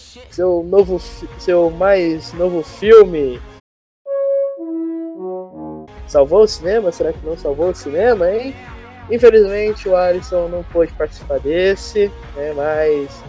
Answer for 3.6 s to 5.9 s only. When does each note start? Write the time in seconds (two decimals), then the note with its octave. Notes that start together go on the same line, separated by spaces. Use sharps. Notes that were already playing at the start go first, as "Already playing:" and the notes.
4.07 C#5
4.58 E4
5.16 F#3
5.51 D#2